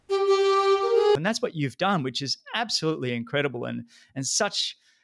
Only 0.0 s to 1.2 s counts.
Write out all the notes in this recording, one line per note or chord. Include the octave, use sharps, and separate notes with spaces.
G4
G4
A#4
G#4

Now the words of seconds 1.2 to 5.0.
And that's what you've done, which is absolutely incredible and, and such